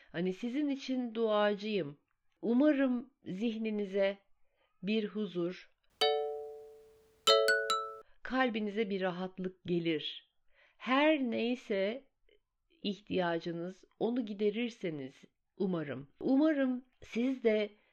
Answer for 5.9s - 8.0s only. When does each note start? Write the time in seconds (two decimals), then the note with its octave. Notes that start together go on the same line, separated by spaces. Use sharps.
6.01 A4 D5 F#5
7.27 A4 C#5 E5 E6
7.48 F#6
7.70 E6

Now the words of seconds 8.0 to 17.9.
kalbinize bir rahatlık gelir. Her neyse ihtiyacınız onu giderirseniz umarım. Umarım siz de